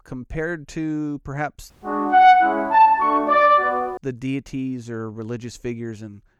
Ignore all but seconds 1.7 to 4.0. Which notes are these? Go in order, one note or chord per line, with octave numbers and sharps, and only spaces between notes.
G#3 D4 F#4
F#5
G#3 C#4 E4
A5
A3 D4 F#4 C#6
D5
B3 F#4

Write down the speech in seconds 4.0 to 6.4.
the deities or religious figures and